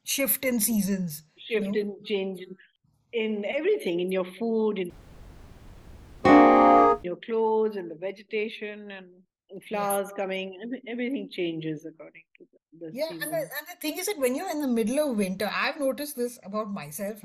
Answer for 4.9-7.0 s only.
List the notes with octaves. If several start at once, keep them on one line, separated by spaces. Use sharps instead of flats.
A#3 C4 D4 F#4 G#4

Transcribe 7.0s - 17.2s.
your clothes, in the vegetation, and flowers coming. every- Everything changes according to the, the Yeah, and the, and the thing is that when you're in the middle of winter, I've noticed this about myself